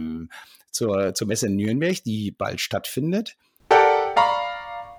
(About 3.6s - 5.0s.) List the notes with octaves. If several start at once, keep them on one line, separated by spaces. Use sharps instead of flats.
G4 A4 A#4 D5 F#5 G5
D5 F5 A#5 B5 C#6